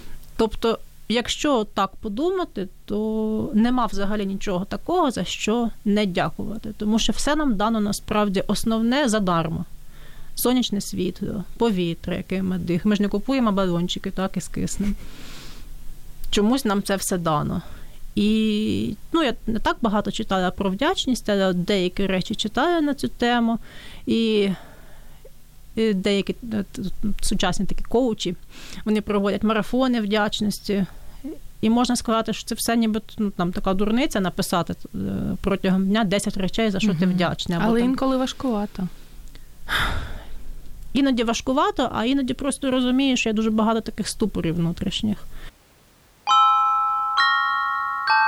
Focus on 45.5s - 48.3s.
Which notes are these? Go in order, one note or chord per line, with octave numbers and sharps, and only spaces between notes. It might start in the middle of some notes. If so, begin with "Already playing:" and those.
G#5 C6 E6
C#6 F6 A#6
A5 D6 G6